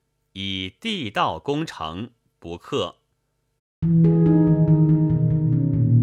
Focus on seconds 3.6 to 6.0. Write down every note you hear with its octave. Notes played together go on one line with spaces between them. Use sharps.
E3
G#4
D#4
D#3
D#3
D#4
B2
B2
C#4
A#2